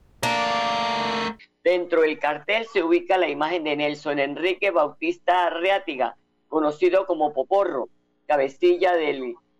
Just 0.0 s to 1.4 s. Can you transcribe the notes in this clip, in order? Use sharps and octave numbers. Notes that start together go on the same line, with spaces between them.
A3 A#3 D4 A#4